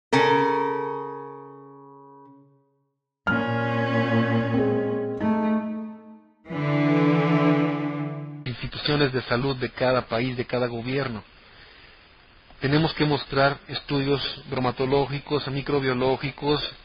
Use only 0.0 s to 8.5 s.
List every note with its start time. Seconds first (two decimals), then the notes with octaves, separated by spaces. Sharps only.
0.13 C#3 A4 A#4
3.27 A#2 C#4 F6
4.54 G#3 C4
5.20 A3 D#4
6.47 D3 E3